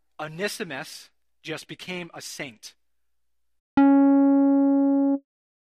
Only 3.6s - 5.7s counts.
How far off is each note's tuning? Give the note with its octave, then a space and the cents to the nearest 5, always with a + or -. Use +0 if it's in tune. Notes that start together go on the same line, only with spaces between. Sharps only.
C#4 +0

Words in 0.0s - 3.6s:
Onesimus just became a saint.